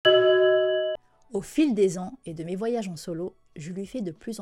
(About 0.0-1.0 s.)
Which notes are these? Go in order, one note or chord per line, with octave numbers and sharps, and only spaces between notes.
F#4 D#5 E6 G#6 F#7